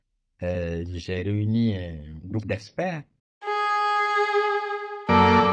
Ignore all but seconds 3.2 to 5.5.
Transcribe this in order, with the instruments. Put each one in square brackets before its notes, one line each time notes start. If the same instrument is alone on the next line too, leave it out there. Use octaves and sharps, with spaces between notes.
[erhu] G#4
[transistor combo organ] F#2 A#3 D5 [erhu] A4